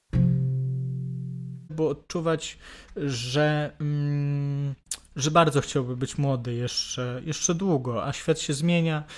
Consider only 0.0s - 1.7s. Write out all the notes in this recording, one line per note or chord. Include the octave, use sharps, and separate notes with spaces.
C3 F3